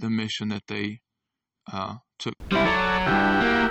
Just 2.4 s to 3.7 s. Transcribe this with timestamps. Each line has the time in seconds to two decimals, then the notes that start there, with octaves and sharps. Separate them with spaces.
2.52 G3 C4 E4
2.65 F#3 A4 C#5 D5
3.06 C#2 G2 E4 F#4 G4
3.40 A#3